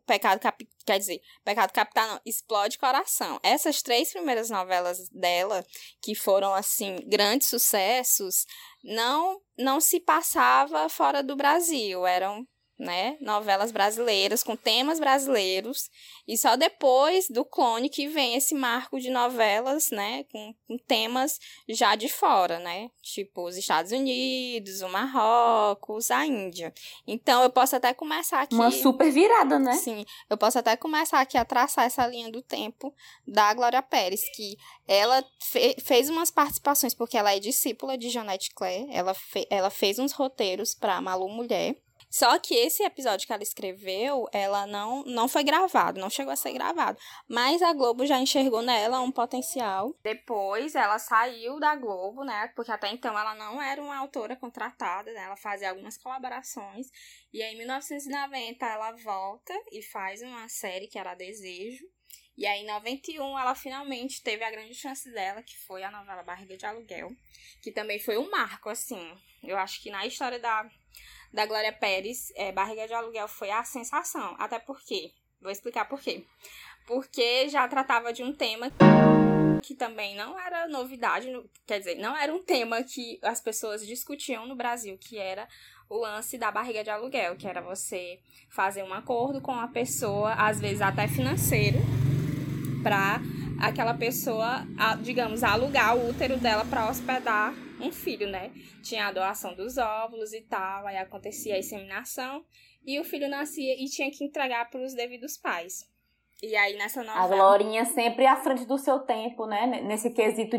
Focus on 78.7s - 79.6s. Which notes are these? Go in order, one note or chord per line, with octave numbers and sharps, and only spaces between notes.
D#3 G#3 A#3 D#4 F#4 C#5